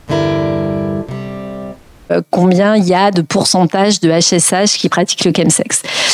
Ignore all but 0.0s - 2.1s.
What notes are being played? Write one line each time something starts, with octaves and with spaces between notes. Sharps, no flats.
E2 G2 D3 G3 E4 A#4
C3 G3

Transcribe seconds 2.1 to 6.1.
combien il y a de pourcentage de HSH qui pratiquent le chemsex.